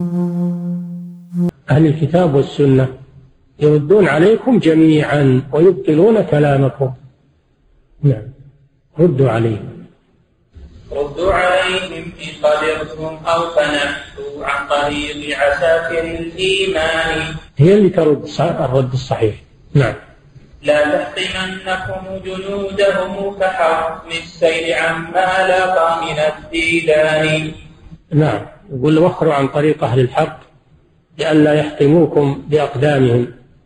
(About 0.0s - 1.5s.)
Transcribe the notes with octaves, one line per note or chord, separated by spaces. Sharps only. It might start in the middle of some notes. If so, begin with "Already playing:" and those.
Already playing: F3
F3